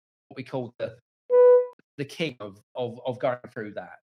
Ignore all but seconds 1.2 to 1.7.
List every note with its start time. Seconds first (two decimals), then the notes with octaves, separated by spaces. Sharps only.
1.31 B4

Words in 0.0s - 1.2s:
what we call the